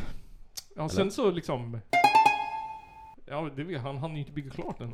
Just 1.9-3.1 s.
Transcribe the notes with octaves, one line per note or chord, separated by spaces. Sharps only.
F5
G#5
A5
G#5